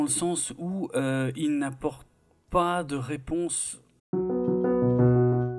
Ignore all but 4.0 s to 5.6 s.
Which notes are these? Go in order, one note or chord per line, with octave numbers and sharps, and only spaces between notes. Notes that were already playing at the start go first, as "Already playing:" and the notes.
F#3
B3
F#3
B3
B2
B2
F#4
F#4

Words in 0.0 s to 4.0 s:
le sens où euh, il n'apporte pas de réponse,